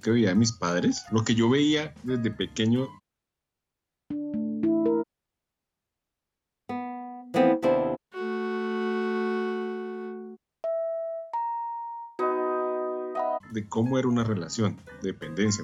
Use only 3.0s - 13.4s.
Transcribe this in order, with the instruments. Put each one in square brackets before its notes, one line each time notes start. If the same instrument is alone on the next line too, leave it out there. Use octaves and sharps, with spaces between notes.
[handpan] D4
A3
E4
A#4
[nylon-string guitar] B3
E3 F3 A3 B3 C4
D#2 C3 B3 D4 E4 C5
[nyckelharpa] A3 F#4
[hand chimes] E5
A#5
[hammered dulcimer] B3 D#4 [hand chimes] F#4
[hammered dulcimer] D#5 [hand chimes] E5 F#5 B5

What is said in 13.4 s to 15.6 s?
de cómo era una relación de dependencia,